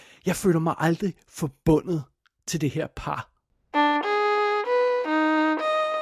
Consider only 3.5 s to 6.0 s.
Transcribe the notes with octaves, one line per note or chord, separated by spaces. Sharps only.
D4
G#4
B4
D#4
D#5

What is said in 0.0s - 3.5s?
jeg føler mig aldrig forbundet til det her par